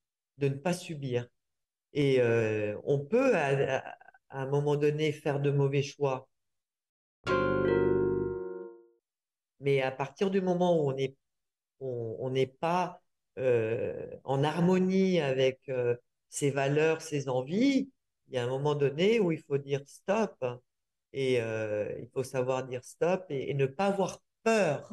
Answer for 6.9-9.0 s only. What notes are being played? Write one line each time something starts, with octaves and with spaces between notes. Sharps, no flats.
G1 F#3 C#4 C5 C6 F6
F4 A#4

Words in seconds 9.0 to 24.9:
Mais à partir du moment où on est, on n'est pas euh, en harmonie avec euh, ses valeurs, ses envies, il y a un moment donné où il faut dire stop et euh, il faut savoir dire stop et, et ne pas avoir peur.